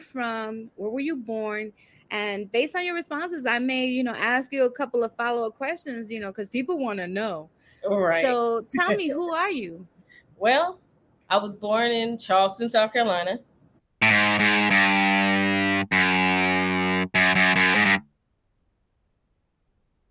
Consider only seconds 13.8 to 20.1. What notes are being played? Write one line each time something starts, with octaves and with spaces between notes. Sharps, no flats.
A2
G#2
G#2
G2
F#2
F#2
F#2
F#2
G#2
G2